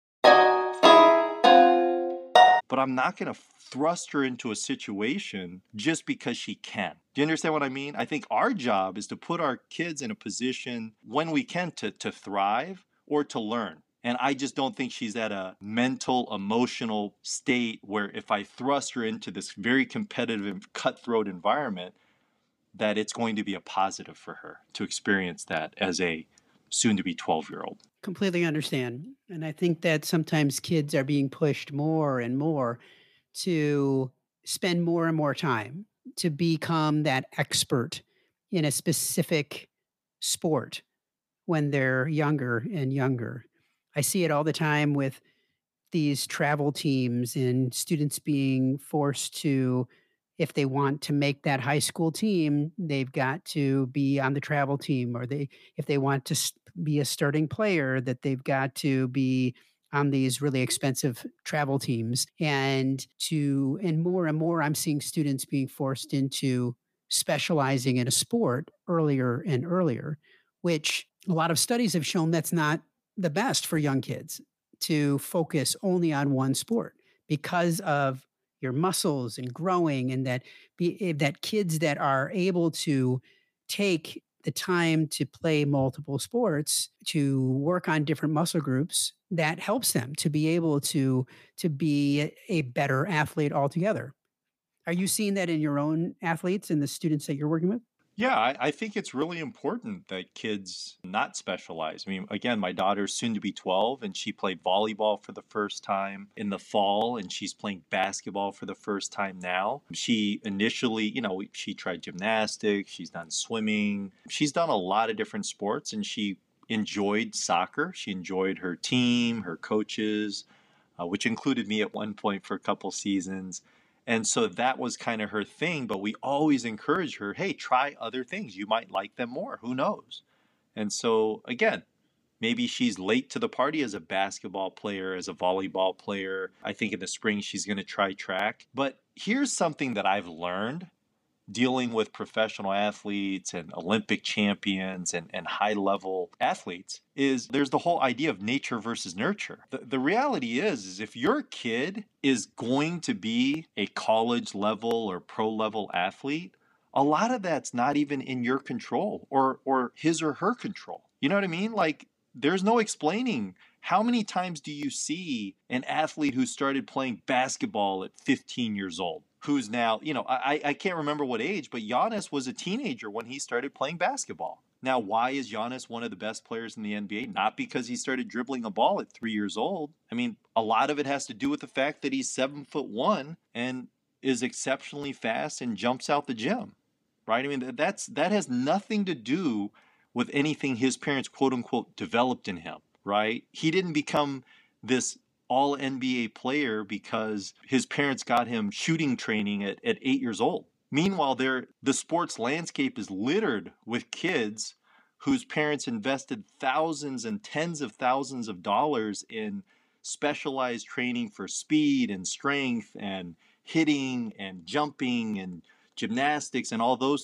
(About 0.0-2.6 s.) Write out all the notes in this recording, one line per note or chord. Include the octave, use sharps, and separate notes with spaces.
F#4 D5 D#5 G#5 A#5
D#4 E4 G#4
C4 F4 F#5 G#5
F#5 A#5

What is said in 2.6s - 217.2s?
But I'm not going to thrust her into a situation just because she can. Do you understand what I mean? I think our job is to put our kids in a position when we can to, to thrive or to learn. And I just don't think she's at a mental, emotional state where if I thrust her into this very competitive cutthroat environment, that it's going to be a positive for her to experience that as a soon to be 12 year old. Completely understand. And I think that sometimes kids are being pushed more and more to spend more and more time to become that expert in a specific sport when they're younger and younger. I see it all the time with these travel teams and students being forced to if they want to make that high school team they've got to be on the travel team or they if they want to be a starting player that they've got to be on these really expensive travel teams. And to and more and more i'm seeing students being forced into specializing in a sport earlier and earlier which a lot of studies have shown that's not the best for young kids to focus only on one sport because of your muscles and growing and that be eh, that kids that are able to take the time to play multiple sports to work on different muscle groups that helps them to be able to to be a better athlete altogether. Are you seeing that in your own athletes and the students that you're working with yeah, I, I, think it's really important that kids not specialize. I mean, again, my daughter's soon to be 12, and she played volleyball for the first time in the fall, and she's playing basketball for the first time now. She initially, you know, she tried gymnastics, she's done swimming, she's done a lot of different sports, and she enjoyed soccer. She enjoyed her team, her coaches, uh, which included me at one point for a couple seasons. And so that was kind of her thing. But we always encourage her hey, try other things. You might like them more. Who knows? And so, again, maybe she's late to the party as a basketball player, as a volleyball player. I think in the spring she's going to try track. But here's something that I've learned dealing with professional athletes and Olympic champions and, and high level athletes is there's the whole idea of nature versus nurture. The, the reality is, is if your kid is going to be a college level or pro level athlete, a lot of that's not even in your control or or his or her control. You know what I mean? Like there's no explaining how many times do you see an athlete who started playing basketball at 15 years old? Who's now, you know, I, I can't remember what age, but Giannis was a teenager when he started playing basketball. Now, why is Giannis one of the best players in the NBA? Not because he started dribbling a ball at three years old. I mean, a lot of it has to do with the fact that he's seven foot one and is exceptionally fast and jumps out the gym, right? I mean, that's that has nothing to do with anything his parents quote unquote developed in him, right? He didn't become this all NBA player because his parents got him shooting training at, at eight years old. Meanwhile, there the sports landscape is littered with kids whose parents invested thousands and tens of thousands of dollars in specialized training for speed and strength and hitting and jumping and gymnastics and all those